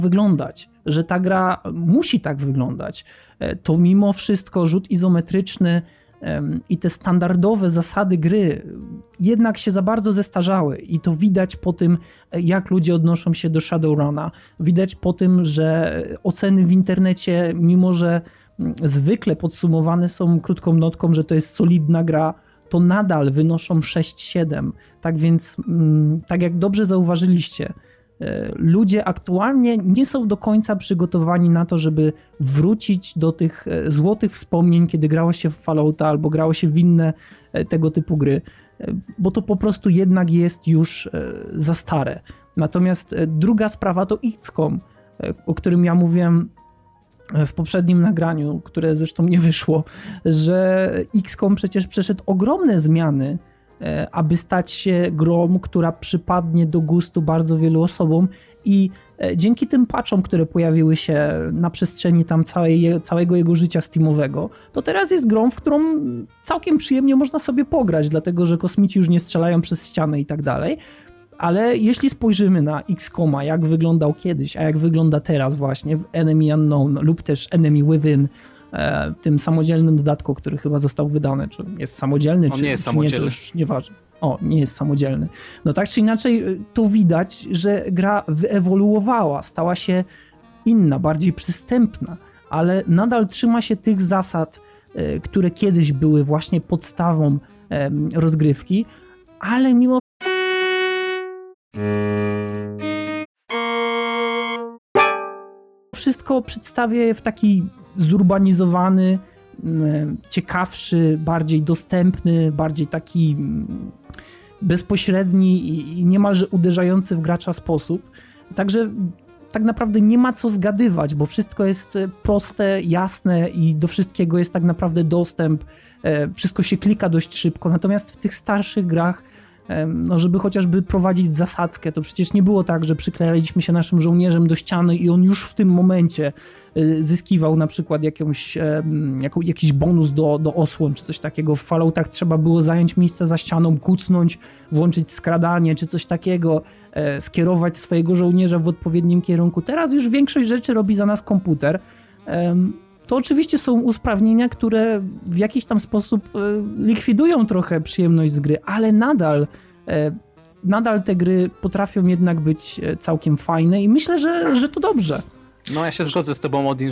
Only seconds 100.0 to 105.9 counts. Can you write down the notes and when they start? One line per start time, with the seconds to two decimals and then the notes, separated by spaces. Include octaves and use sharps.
100.22 F#4
101.76 G#2
102.81 D#4
103.50 A#3 A#4 C6 C#6
104.95 G4 A4 D5 G#5 D6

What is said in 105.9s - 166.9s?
wszystko przedstawia je w taki zurbanizowany, ciekawszy, bardziej dostępny, bardziej taki bezpośredni i niemalże uderzający w gracza sposób. Także tak naprawdę nie ma co zgadywać, bo wszystko jest e, proste, jasne i do wszystkiego jest tak naprawdę dostęp. E, wszystko się klika dość szybko. Natomiast w tych starszych grach no żeby chociażby prowadzić zasadzkę, to przecież nie było tak, że przyklejaliśmy się naszym żołnierzem do ściany i on już w tym momencie y, zyskiwał na przykład jakąś, jakiś bonus do, do osłon czy coś takiego. W Falloutach trzeba było zająć miejsce za ścianą, kucnąć, włączyć skradanie czy coś takiego, e, skierować swojego żołnierza w odpowiednim kierunku. Teraz już większość rzeczy robi za nas komputer. To oczywiście są usprawnienia, które w jakiś tam sposób e, likwidują trochę przyjemność z gry, ale nadal e, nadal te gry potrafią jednak być e, całkiem fajne i myślę, że, że to dobrze. No ja się zgodzę z tobą, Odin,